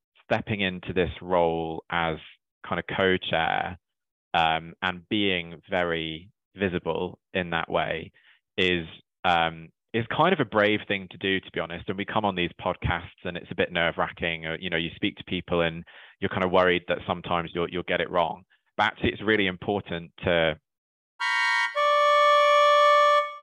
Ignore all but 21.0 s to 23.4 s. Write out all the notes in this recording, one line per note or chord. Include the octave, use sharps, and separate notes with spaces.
A#5 B5 C#6 F6 G6
D5 C#6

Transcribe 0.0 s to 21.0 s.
stepping into this role as kind of co-chair um, and being very visible in that way is um, is kind of a brave thing to do, to be honest. And we come on these podcasts, and it's a bit nerve wracking. You know, you speak to people, and you're kind of worried that sometimes you'll you'll get it wrong. Actually, it's really important to